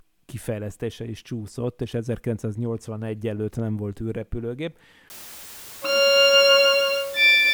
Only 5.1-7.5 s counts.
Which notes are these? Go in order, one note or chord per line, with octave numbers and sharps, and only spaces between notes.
C#5 F6
A6 D7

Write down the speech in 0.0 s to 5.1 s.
kifejlesztése is csúszott, és 1981 előtt nem volt űrrepülőgép.